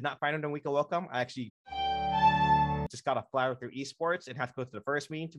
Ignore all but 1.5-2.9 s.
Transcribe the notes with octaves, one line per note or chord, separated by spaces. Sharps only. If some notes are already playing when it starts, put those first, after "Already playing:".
D2 D3 F#3 G5
A5